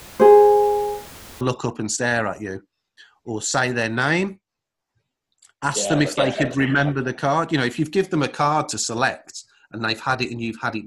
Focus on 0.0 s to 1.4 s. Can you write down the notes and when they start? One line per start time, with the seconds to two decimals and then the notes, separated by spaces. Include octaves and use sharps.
0.20 G#4 C5